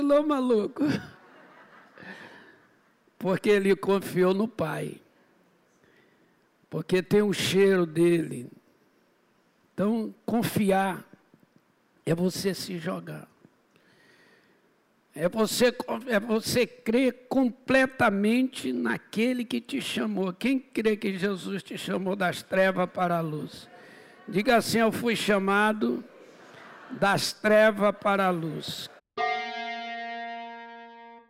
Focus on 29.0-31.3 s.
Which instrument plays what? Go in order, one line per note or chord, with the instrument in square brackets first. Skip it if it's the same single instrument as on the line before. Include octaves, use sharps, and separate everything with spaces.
[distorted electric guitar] A#3 [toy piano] A4 F5 F#5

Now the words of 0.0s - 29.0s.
não, maluco. Porque ele confiou no Pai. Porque tem o cheiro dele. Então, confiar é você se jogar. É você, é você crer completamente naquele que te chamou. Quem crê que Jesus te chamou das trevas para a luz? Diga assim: Eu fui chamado das trevas para a luz.